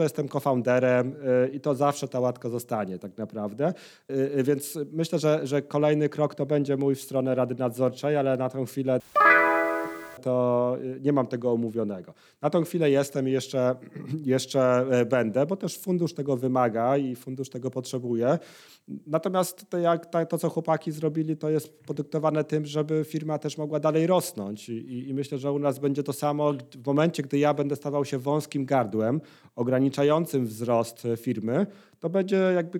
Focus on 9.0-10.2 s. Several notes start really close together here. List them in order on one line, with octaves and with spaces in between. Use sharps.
D5 G#4 E4 B4